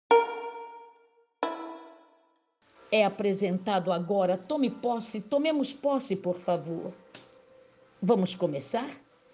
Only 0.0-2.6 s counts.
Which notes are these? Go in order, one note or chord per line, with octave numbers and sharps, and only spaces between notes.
A#4
E4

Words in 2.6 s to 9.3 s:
é apresentado agora. Tome posse, tomemos posse, por favor. Vamos começar?